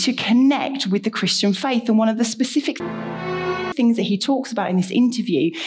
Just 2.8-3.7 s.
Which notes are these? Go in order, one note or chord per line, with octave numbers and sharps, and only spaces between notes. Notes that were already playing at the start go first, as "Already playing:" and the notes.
Already playing: E2 C3 E3 A3 F4
F#4